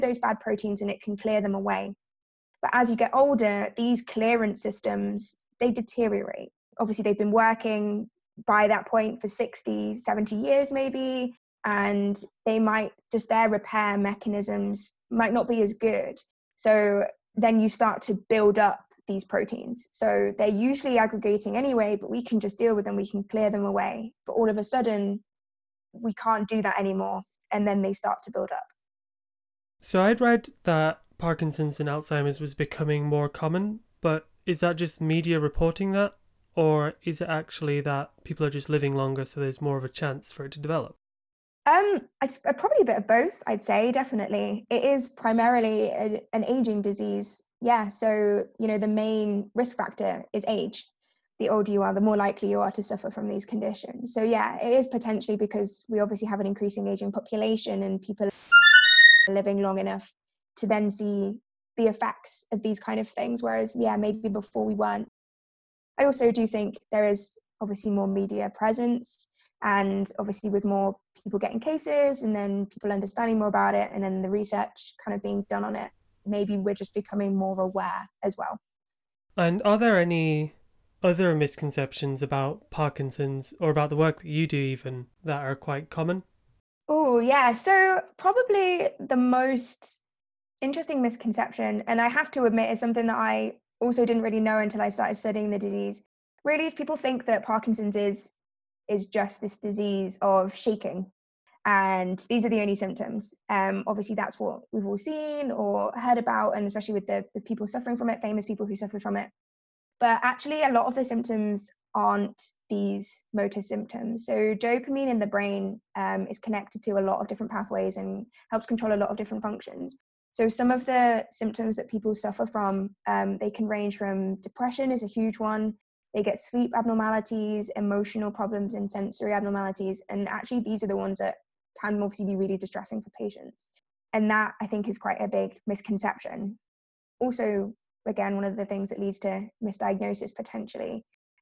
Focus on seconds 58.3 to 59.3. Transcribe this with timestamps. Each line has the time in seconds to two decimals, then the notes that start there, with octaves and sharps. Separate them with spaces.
58.52 F6
58.62 A6
58.73 F#6
58.83 A#6